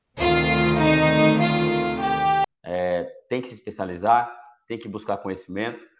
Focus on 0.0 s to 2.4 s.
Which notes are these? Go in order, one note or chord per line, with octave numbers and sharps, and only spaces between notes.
D2 C3 D#3 F4
D#4
F4
G4